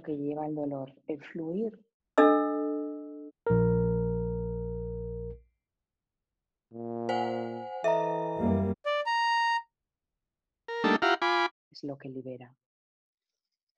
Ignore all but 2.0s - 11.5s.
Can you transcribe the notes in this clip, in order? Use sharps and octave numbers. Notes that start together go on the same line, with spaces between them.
D4 A4 D#5 E6
A#1 A#4
A#2
C5 F#5 G#5
E3 A4 D#5 E5 A#5
F#2 G3 A#3
D5
A#5
A#4
G3 A3 A#3 D4 D#4 A4
E4 F4 G4 F5 F#5 A#5
F4 G#5 B5 D6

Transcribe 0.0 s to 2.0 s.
que lleva al dolor. El fluir